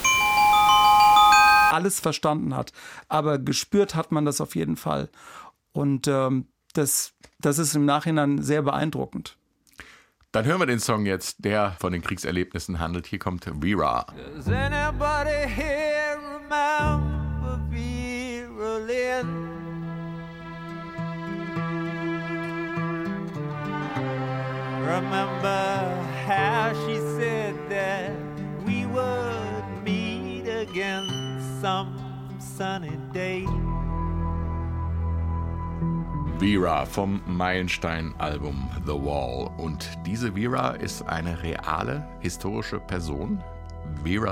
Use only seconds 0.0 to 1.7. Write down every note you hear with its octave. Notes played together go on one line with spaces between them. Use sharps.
C6 D7
G#5
G#5
D#6
C6
G#5
G#5
D#6
G6 D#7
G6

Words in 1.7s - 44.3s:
alles verstanden hat. Aber gespürt hat man das auf jeden Fall. Und ähm, das, das ist im Nachhinein sehr beeindruckend. Dann hören wir den Song jetzt, der von den Kriegserlebnissen handelt. Hier kommt Vera. Does anybody here remember Vera Lynn? Remember how she said that we would meet again some Vera vom Meilenstein-Album The Wall. Und diese Vera ist eine reale historische Person. Vera